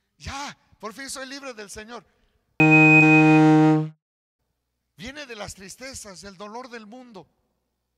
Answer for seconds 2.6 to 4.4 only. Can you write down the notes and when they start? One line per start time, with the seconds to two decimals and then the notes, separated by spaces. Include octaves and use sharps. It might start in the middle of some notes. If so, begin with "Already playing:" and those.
Already playing: D#3 D#7
3.01 D#3